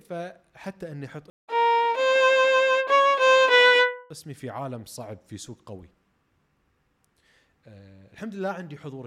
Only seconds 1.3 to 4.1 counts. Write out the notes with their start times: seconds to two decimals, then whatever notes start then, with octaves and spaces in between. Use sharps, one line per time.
1.51 A#4
1.97 C5
2.89 C#5
3.19 C5
3.50 B4